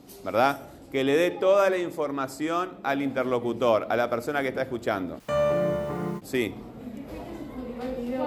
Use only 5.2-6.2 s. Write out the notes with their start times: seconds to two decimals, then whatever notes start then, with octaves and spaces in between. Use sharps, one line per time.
5.28 D2 D5
5.49 D3 F3 G#3
5.69 D2
5.89 D3 F3 G#3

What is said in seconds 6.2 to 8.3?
Sí.